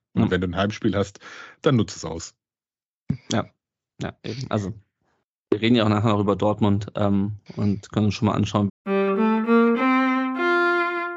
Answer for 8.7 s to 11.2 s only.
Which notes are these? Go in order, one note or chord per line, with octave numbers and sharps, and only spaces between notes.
G3
A3
A#3
C4
F4